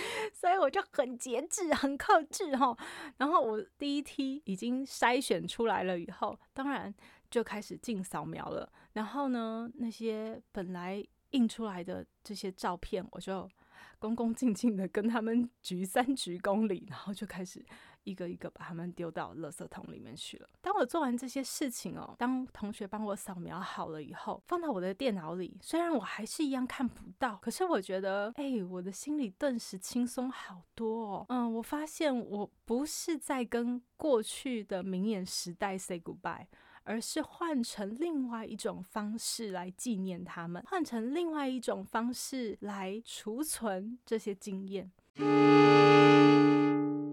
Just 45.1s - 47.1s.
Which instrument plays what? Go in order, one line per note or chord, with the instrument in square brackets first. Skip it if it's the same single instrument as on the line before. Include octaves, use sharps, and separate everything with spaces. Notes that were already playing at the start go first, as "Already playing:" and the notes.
[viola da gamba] D3 D4 G#4